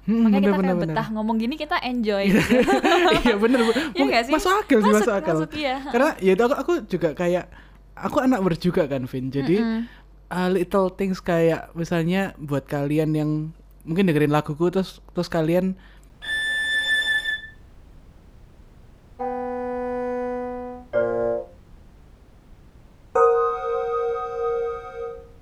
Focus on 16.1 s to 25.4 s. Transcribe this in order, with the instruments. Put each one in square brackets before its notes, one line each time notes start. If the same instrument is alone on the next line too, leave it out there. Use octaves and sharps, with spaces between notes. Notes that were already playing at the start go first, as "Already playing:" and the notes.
[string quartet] A6
[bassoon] B3 [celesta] G5
[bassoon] A#2 [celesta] C5 D5
[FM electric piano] A#4 C5 F#5 D#6